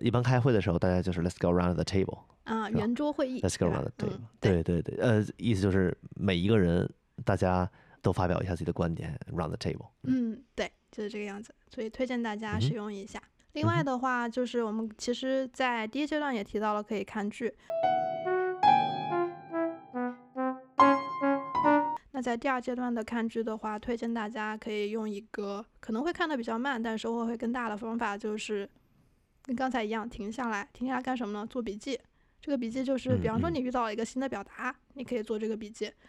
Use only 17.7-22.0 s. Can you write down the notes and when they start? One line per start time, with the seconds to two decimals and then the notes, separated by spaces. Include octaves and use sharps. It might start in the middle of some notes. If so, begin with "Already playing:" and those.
Already playing: E5
17.83 F#5
18.26 F#4
18.63 G#5
18.68 G5
19.10 F4
19.52 E4
19.94 B3
20.37 C4
20.79 C#4 C6
21.22 C#4
21.55 B5
21.64 D4 A#5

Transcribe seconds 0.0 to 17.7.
一般开会的时候，大家就是 Let's go around the table 啊，圆桌会议。Let's go around the table。对对对，呃，意思就是每一个人，大家。都发表一下自己的观点，round the table。嗯，对，就是这个样子，所以推荐大家使用一下。另外的话，就是我们其实，在第一阶段也提到了可以看剧。